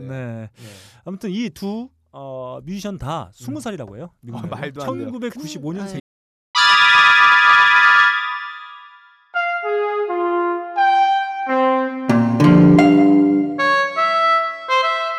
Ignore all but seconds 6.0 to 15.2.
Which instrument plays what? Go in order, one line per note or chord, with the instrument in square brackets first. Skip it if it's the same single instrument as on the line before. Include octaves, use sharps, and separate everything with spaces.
[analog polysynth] B5 D6 D#6 F6 G#6 A6
[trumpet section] F5
G#4
F4
G5
C4
[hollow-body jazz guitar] A#2
[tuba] G2 [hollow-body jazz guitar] D3 F3
[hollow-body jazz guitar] F5
[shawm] C#5
E5
C5
E5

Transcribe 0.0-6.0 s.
네. 네. 아무튼 이 두 어, 뮤지션 다 20살이라고요. 미국 아, 내에서. 말도 안 돼요. 1995년생입니다.